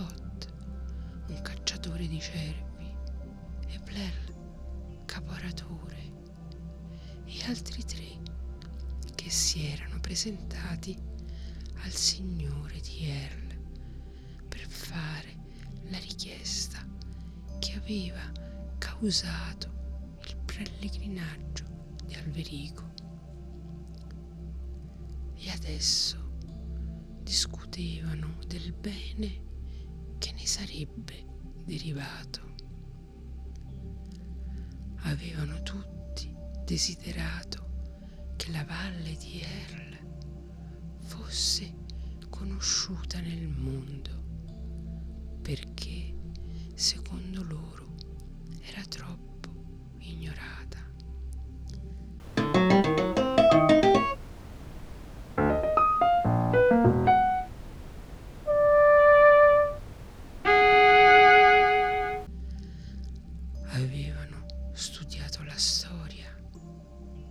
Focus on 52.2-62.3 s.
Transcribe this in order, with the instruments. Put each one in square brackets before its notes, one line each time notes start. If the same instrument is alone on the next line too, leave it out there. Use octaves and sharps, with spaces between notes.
[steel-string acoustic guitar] D3
F#3
G3
D#3
F#3
C4
E5
D#3
D#4
G4
C#5
[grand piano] D2
D#5
D#5
D#6
F5
A#1
B4
A#3
E1
F#5
[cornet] D5
[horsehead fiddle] G#4 F#5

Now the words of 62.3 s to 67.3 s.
Avevano studiato la storia,